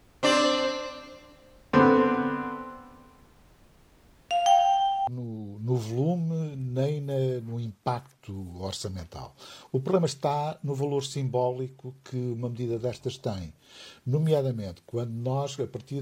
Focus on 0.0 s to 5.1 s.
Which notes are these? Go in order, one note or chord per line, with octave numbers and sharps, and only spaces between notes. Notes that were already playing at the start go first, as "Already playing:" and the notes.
C4 D4 D5
D3 B3 C4
F5
G5